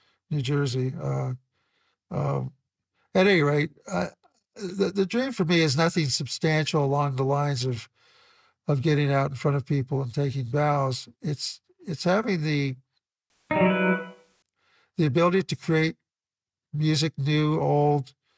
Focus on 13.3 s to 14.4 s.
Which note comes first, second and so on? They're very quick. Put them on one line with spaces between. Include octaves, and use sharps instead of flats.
D#4 G3 F#3 E4 B4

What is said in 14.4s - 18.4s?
the ability to create music, new, old,